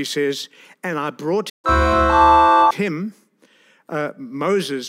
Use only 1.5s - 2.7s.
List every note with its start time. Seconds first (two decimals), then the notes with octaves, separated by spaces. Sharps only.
1.66 D2 E4 F#4 C5 E6
2.10 A5 D6